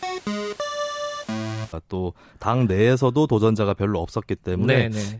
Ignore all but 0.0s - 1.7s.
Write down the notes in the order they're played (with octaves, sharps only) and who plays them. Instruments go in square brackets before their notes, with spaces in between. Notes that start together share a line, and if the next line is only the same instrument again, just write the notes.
[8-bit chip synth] F#4
G#3
D5
D5
A2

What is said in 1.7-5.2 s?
네. 또당 내에서도 도전자가 별로 없었기 때문에 네, 네.